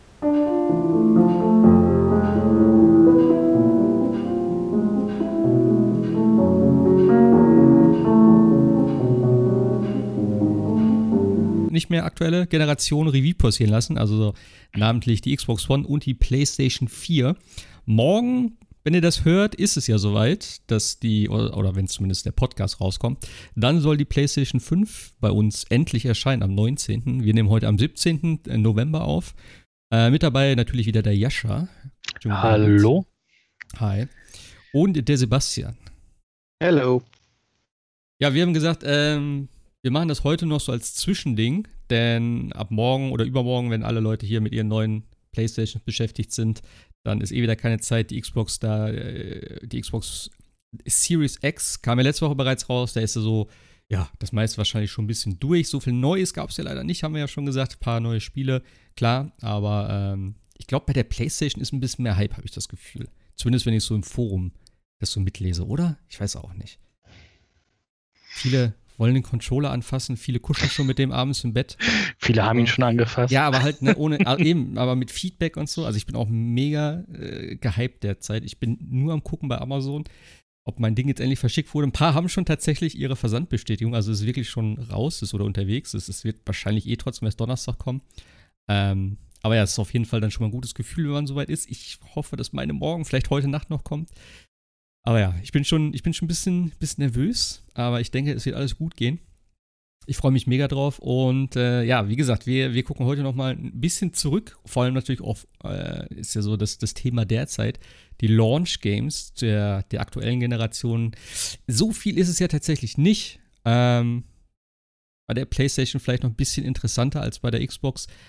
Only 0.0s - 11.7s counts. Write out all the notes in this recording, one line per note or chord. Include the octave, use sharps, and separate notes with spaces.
D4
F4
E3
A3
F3
A3
F2
C3
G#3
A2
A2
E3
B3
E4
A#2
G3
C4
F4
F3
G#3
C4
E4
B2
G#3
E3
A3
F#2
C#3
F#3
A#3
E2
C#3
E3
A3
E2
C#3
C4
B2
B2
G3
G#3
C4
G#2
D#3
A3
C4
G2
E3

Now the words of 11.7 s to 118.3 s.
nicht mehr aktuelle Generation Revue passieren lassen. Also so namentlich die Xbox One und die PlayStation 4. Morgen, wenn ihr das hört, ist es ja soweit, dass die, oder, oder wenn zumindest der Podcast rauskommt, dann soll die PlayStation 5 bei uns endlich erscheinen am 19. Wir nehmen heute am 17. November auf. Äh, mit dabei natürlich wieder der Jascha. Hallo? Hi. Und der Sebastian. Hello. Ja, wir haben gesagt, ähm, wir machen das heute noch so als Zwischending, denn ab morgen oder übermorgen, wenn alle Leute hier mit ihren neuen Playstations beschäftigt sind, dann ist eh wieder keine Zeit. Die Xbox da, äh, die Xbox Series X kam ja letzte Woche bereits raus. Da ist ja so, ja, das meiste wahrscheinlich schon ein bisschen durch. So viel Neues gab es ja leider nicht, haben wir ja schon gesagt. Ein paar neue Spiele, klar, aber ähm, ich glaube, bei der PlayStation ist ein bisschen mehr Hype, habe ich das Gefühl. Zumindest wenn ich so im Forum das so mitlese, oder? Ich weiß auch nicht. Viele wollen den Controller anfassen, viele kuscheln schon mit dem abends im Bett. Viele haben ihn schon angefasst. Ja, aber halt ne, ohne, ah, eben, aber mit Feedback und so. Also ich bin auch mega äh, gehypt derzeit. Ich bin nur am gucken bei Amazon, ob mein Ding jetzt endlich verschickt wurde. Ein paar haben schon tatsächlich ihre Versandbestätigung, also es ist wirklich schon raus ist oder unterwegs ist. Es wird wahrscheinlich eh trotzdem erst Donnerstag kommen. Ähm, aber ja, es ist auf jeden Fall dann schon mal ein gutes Gefühl, wenn man soweit ist. Ich hoffe, dass meine morgen, vielleicht heute Nacht noch kommt. Aber ja, ich bin schon, ich bin schon ein bisschen, bisschen nervös, aber ich denke, es wird alles gut gehen. Ich freue mich mega drauf und äh, ja, wie gesagt, wir, wir gucken heute noch mal ein bisschen zurück, vor allem natürlich auf, äh, ist ja so das, das Thema derzeit, die Launch Games der, der aktuellen Generation. So viel ist es ja tatsächlich nicht. Ähm, bei der PlayStation vielleicht noch ein bisschen interessanter als bei der Xbox,